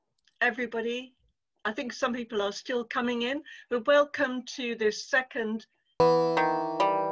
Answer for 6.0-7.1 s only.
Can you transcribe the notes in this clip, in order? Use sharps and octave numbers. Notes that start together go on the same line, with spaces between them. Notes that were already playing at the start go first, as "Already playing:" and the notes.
Already playing: E3 B3
D#3
G3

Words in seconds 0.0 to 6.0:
everybody. I think some people are still coming in, but welcome to this second